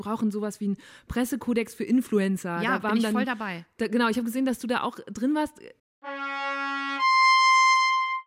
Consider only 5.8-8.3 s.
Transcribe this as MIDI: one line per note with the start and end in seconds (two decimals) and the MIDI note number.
6.05 6.96 61
6.99 8.17 84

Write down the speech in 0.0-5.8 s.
brauchen sowas wie einen Pressekodex für Influencer. Ja, da bin ich dann, voll dabei. Da, genau, ich habe gesehen, dass du da auch drin warst.